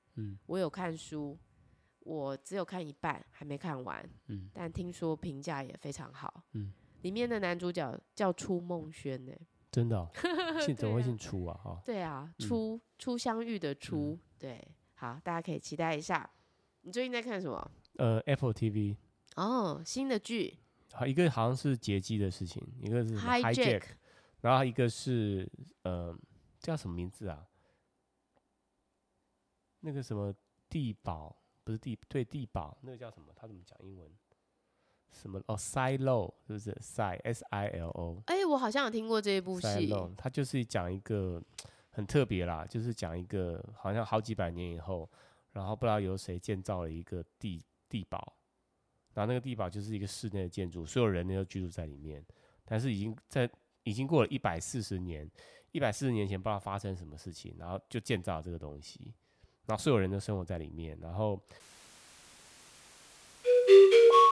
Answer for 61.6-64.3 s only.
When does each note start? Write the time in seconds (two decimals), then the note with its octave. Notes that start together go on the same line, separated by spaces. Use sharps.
63.46 B4
63.67 G4
63.91 A#4
64.12 C#6